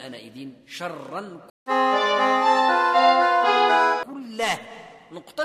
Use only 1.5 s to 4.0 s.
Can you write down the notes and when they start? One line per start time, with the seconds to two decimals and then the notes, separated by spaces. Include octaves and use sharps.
1.67 C4 G#4
1.92 G#3 D5
2.17 C4 G#4
2.42 C4 A5
2.68 F4 B4
2.93 C4 F5
3.18 F4 B4
3.43 B3 G#4
3.69 E4 B4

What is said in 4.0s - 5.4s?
كله. نقطة